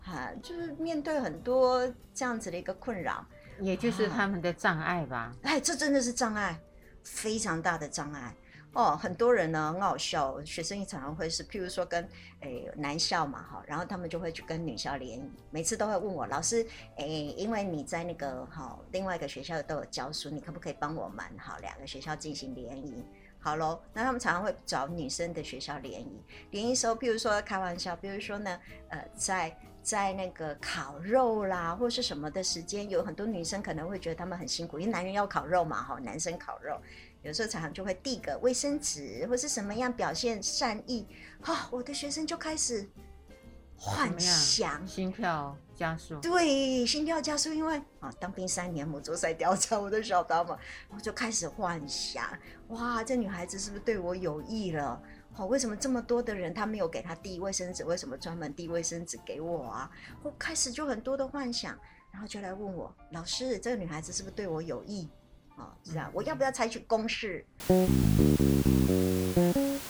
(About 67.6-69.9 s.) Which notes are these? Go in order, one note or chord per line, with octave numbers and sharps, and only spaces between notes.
F#3
C2
G#1
D2
C#2
C2
F#2
F3
C#4